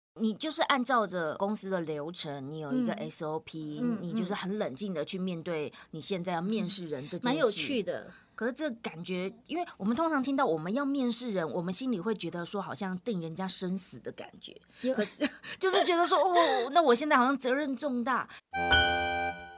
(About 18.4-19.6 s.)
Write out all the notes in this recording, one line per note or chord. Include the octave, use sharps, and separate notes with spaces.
F2 G5
F#6 G7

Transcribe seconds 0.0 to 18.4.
你就是按照着公司的流程，你有一个 SOP，、嗯、你就是很冷静的去面对你现在要面试人这件事，蛮有趣的。可是这感觉，因为我们通常听到我们要面试人，我们心里会觉得说好像定人家生死的感觉，可是 就是觉得说哦，那我现在好像责任重大。